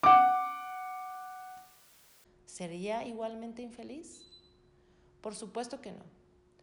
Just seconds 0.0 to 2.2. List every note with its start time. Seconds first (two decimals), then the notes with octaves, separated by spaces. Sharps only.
0.03 F#5 D6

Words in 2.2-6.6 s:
¿sería igualmente infeliz? Por supuesto que no.